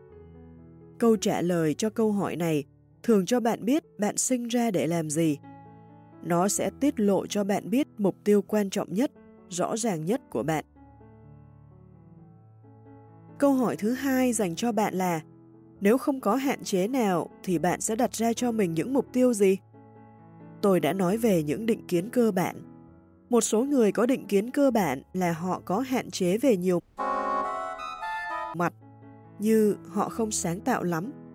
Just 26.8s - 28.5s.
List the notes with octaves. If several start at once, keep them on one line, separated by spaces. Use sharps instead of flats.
G#3 C4 C#4 F#4
E5 F#5
D#6 E6
F5 A5
E4 D#5